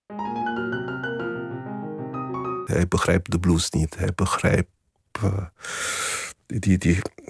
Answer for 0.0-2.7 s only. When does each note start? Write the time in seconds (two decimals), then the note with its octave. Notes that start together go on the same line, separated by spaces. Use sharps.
0.10 G#3
0.19 A#5
0.25 A#2 G#5
0.36 G#5
0.41 A#2
0.46 F#6
0.56 F#3 F6
0.72 C3 F#6
0.88 C3 F6
1.03 A#3 F#6
1.19 F3 F6
1.35 C3
1.51 C3
1.66 G#3
1.82 D#3
1.98 C3
2.13 C3 D#6
2.29 F#3
2.34 C#6
2.44 F#3 D#6